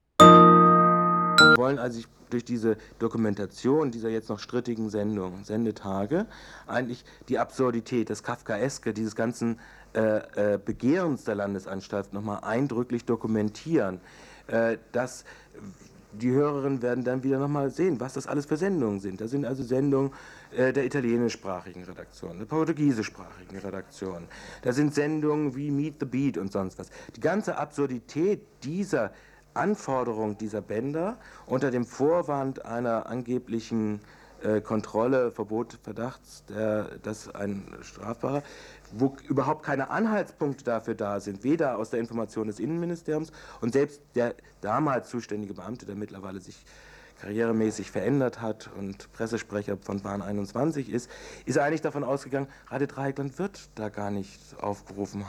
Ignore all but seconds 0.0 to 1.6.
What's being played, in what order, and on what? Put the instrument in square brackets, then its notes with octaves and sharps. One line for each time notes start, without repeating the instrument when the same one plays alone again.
[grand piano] F3 A#3 D#4 [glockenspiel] D#6
[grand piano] D#3 A#3 [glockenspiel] F6